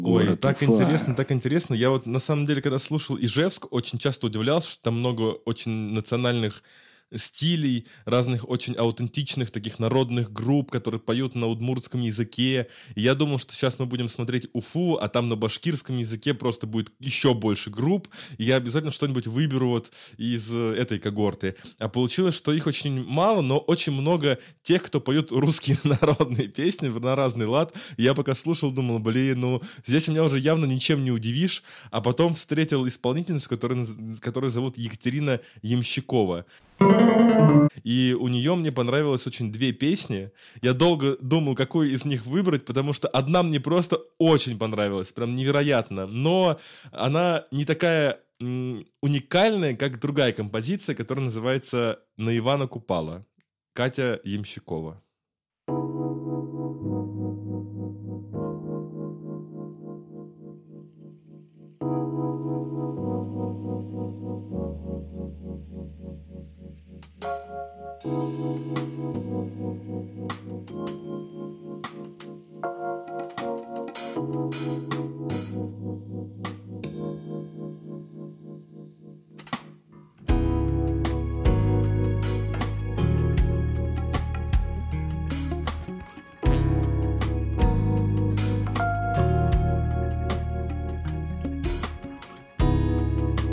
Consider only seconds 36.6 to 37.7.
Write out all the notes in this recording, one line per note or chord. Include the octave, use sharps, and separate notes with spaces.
G3
A3
A#3
A3
A#3
A3
D#3
D3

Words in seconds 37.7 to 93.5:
И у нее мне понравилось очень две песни. Я долго думал, какую из них выбрать, потому что одна мне просто очень понравилась, прям невероятно. Но она не такая уникальная, как другая композиция, которая называется «На Ивана Купала». Катя Ямщикова.